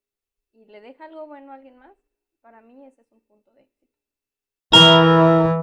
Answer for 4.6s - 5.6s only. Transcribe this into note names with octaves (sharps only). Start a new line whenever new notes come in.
E3 E4 A#4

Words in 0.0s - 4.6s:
y le deja algo bueno a alguien más, para mí ese es un punto de éxito.